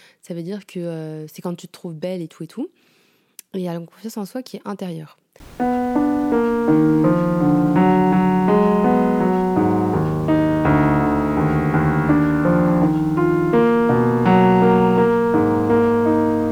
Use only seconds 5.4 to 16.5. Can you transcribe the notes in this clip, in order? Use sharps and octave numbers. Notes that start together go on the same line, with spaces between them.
B3
D4
A#3
D#3
F3
D3
F#3
F#3
G#3
B3
F#3
G#2
D#2
D#4
D2
D3
D#2
D#2
D4
F3
D#3
F4
A#3
B2
F#3
A#3
A#3
G#2
A#3
D#4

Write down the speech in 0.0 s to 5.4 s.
ça veut dire que euh, c'est quand tu te trouves belle et tout et tout. Et il y a la confiance en soi qui est intérieure.